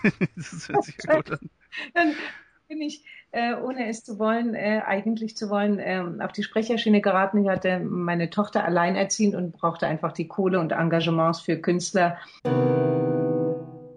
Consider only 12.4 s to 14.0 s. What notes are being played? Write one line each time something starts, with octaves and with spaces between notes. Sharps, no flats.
C3 D#3 E3 B3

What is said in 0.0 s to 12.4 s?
das hört sich gut an. Dann bin ich, äh, ohne es zu wollen, äh, eigentlich zu wollen, äh, auf die Sprecherschiene geraten. Ich hatte meine Tochter alleinerziehend und brauchte einfach die Kohle und Engagements für Künstler